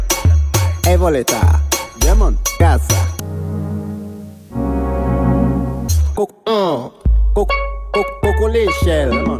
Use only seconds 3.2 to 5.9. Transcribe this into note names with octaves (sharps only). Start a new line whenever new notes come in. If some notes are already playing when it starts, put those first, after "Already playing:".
Already playing: F#2 D#3 G#3
C2 C3 F#3 A#3 C#4